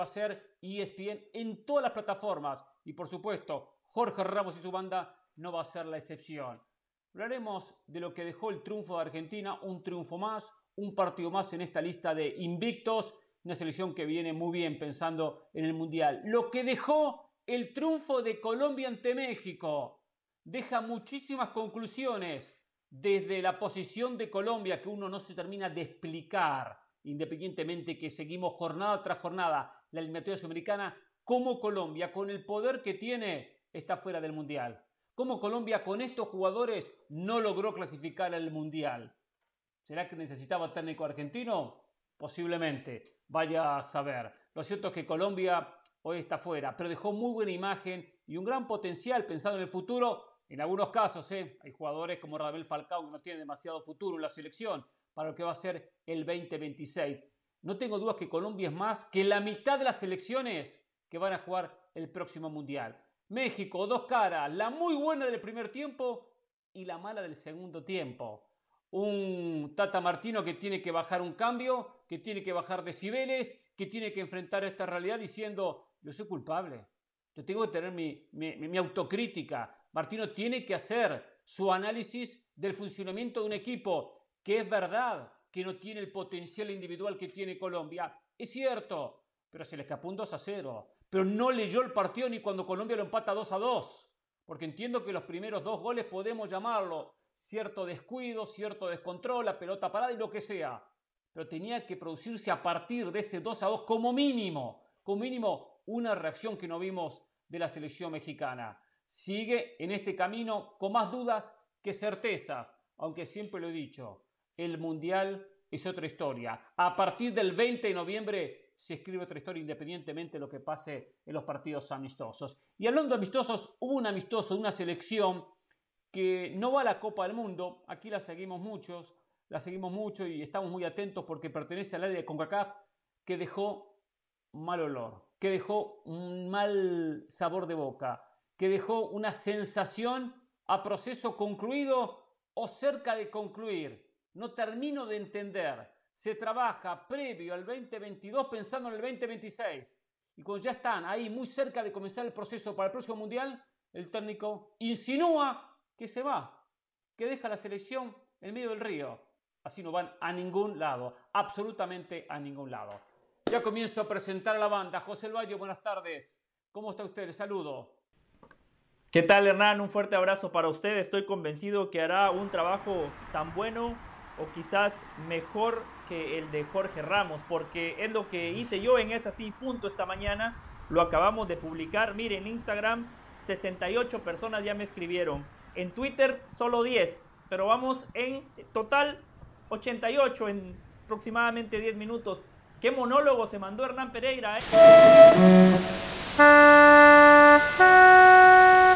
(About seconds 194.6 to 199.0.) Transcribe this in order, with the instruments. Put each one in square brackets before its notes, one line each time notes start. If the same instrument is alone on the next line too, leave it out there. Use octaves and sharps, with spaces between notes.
[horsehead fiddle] E5
F#3
[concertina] D4
F#4